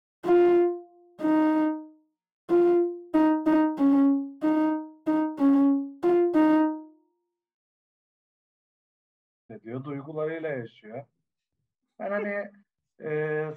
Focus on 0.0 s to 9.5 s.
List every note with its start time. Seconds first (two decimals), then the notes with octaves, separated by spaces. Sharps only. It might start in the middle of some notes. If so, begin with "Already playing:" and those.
0.25 F4
1.21 D#4
2.49 F4
3.14 D#4
3.46 D#4
3.78 C#4
4.43 D#4
5.07 D#4
5.39 C#4
6.03 F4
6.35 D#4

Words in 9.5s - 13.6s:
ediyor, duygularıyla yaşıyor. Ben hani e,